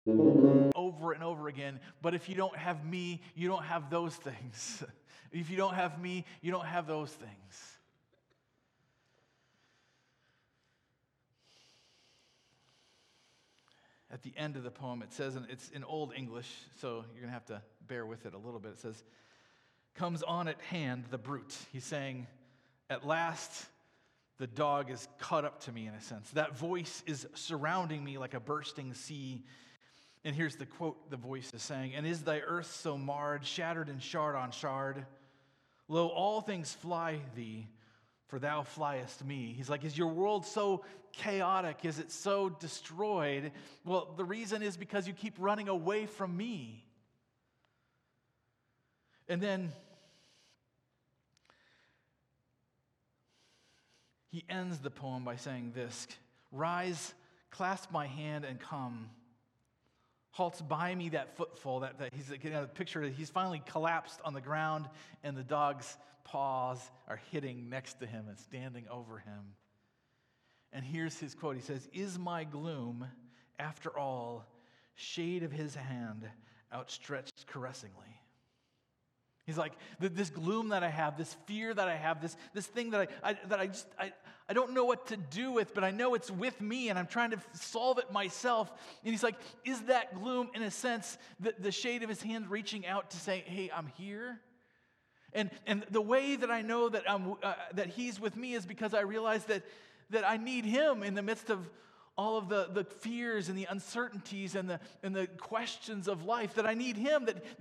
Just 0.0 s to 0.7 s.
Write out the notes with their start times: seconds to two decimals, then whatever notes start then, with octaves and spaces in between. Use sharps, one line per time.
0.07 A2
0.18 D#3
0.25 C#3
0.38 C3
0.43 C#3